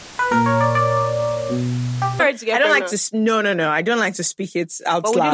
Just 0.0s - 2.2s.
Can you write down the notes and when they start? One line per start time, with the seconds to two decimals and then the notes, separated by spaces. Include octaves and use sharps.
0.19 B4
0.31 A#2 A#4
0.46 C#5
0.61 D5
0.75 D5
1.49 B2
2.02 G4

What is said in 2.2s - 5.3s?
ready to get I don't like to. No, no, no. I don't like to speak it out But would loud.